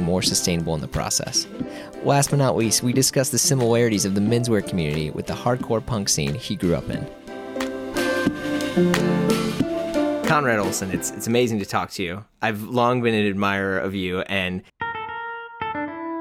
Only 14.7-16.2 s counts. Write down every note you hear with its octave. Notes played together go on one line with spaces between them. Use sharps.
A#4
A4
A#4
A4
D4
E4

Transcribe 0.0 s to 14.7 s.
more sustainable in the process. Last but not least, we discuss the similarities of the menswear community with the hardcore punk scene he grew up in. Conrad Olson, it's it's amazing to talk to you. I've long been an admirer of you and